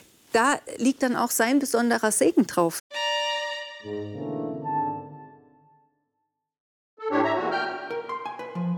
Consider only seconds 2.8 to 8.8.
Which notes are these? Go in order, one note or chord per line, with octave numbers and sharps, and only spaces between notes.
D5 A#5
G#2
B2 D3 E3 A3 A#3 C#4
G#1 D3 A5
A4
A2 D4 G4 C#5
E5 A#5
E2 A#2 F#4
G5 F6 G6
A#4
C6
G#5
B4
F3